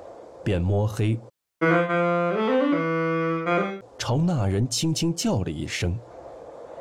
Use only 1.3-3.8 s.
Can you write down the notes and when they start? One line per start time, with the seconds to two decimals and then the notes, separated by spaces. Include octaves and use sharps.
1.62 E3
1.71 F3
1.89 F3
2.31 G3
2.36 A3
2.48 C4
2.61 D4
2.73 E3
3.46 F3
3.58 G3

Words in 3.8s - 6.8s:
朝那人轻轻叫了一声。